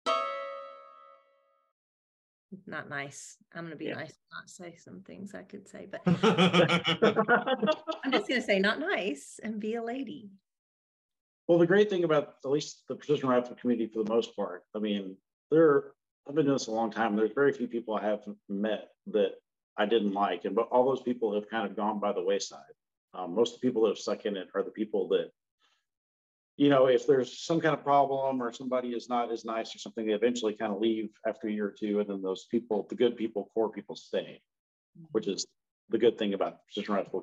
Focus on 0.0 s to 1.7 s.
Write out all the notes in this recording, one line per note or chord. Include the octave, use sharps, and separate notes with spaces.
C#5 D#5 E5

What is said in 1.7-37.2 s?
not nice. I'm going to be yeah. nice, not say some things I could say, but I'm just going to say not nice and be a lady. Well, the great thing about at least the precision rifle community, for the most part, I mean, there, I've been doing this a long time. There's very few people I have met that I didn't like, and but all those people have kind of gone by the wayside. Um, most of the people that have stuck in it are the people that, you know, if there's some kind of problem or somebody is not as nice or something, they eventually kind of leave after a year or two, and then those people, the good people, core people, stay, which is the good thing about precision rifle.